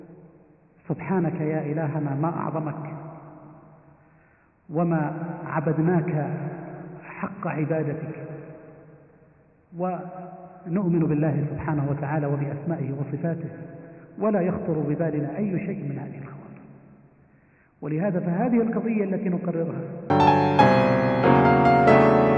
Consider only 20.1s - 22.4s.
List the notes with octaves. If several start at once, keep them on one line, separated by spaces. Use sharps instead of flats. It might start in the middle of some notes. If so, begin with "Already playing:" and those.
Already playing: G2 D3 F#3 G5
A5
G#5
C2 B2 G3 C4 G#5
E2 C#3 F#3 A#3
F5
F5
E2 C#3 F#3 A3 D4 E5